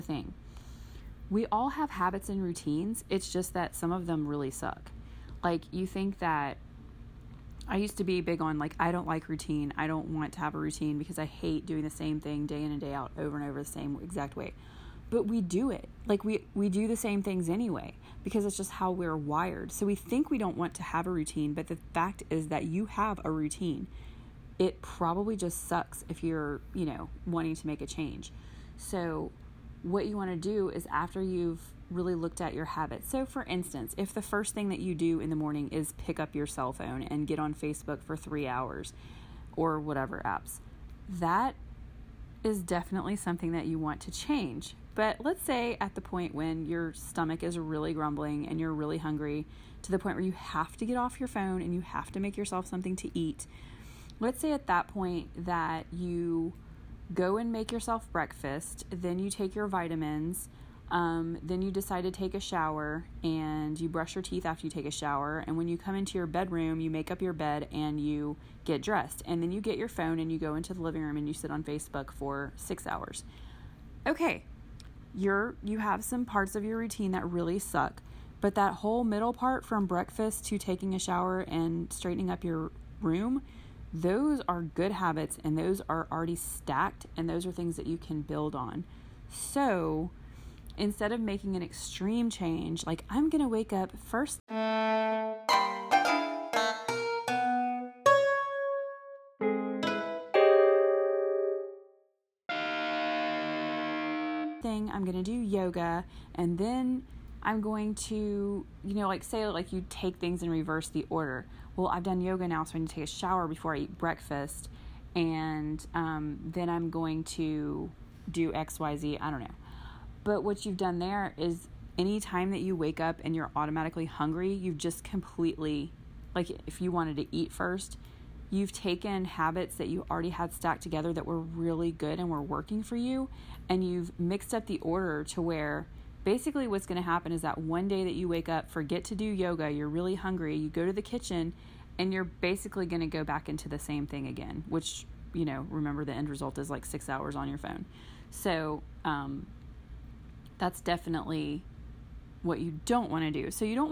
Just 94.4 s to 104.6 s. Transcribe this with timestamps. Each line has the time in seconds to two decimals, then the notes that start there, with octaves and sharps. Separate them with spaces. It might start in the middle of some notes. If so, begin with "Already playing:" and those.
94.50 A3
95.49 G3 A#3 B5 C6
95.91 D3 F4 G5
96.05 D4 E4 G#4 F5
96.53 A3 A#3
96.88 A#4
97.28 B3
98.06 C#5
99.41 G#3 C4 G#4 A4
99.83 E4 B4
100.34 G4 G#4 C5 C#5 D#5 G5
102.50 D#4 F5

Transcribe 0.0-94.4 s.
thing we all have habits and routines. It's just that some of them really suck. Like, you think that I used to be big on, like, I don't like routine. I don't want to have a routine because I hate doing the same thing day in and day out over and over the same exact way. But we do it. Like, we, we do the same things anyway because it's just how we're wired. So we think we don't want to have a routine, but the fact is that you have a routine. It probably just sucks if you're, you know, wanting to make a change. So what you want to do is after you've really looked at your habits. So, for instance, if the first thing that you do in the morning is pick up your cell phone and get on Facebook for three hours or whatever apps, that is definitely something that you want to change. But let's say at the point when your stomach is really grumbling and you're really hungry to the point where you have to get off your phone and you have to make yourself something to eat. Let's say at that point that you go and make yourself breakfast, then you take your vitamins, um, then you decide to take a shower and you brush your teeth after you take a shower. And when you come into your bedroom, you make up your bed and you get dressed. And then you get your phone and you go into the living room and you sit on Facebook for six hours. Okay, you're you have some parts of your routine that really suck, but that whole middle part from breakfast to taking a shower and straightening up your room those are good habits and those are already stacked and those are things that you can build on. So, instead of making an extreme change, like I'm going to wake up first